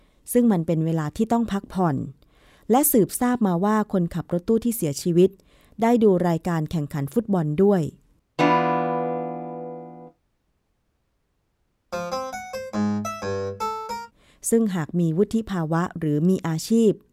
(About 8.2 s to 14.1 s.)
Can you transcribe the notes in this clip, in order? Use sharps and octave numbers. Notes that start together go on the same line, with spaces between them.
E3 B3 D4 F4
F3
C4
F#5
C5
G#2
E5
G2
A4
A#4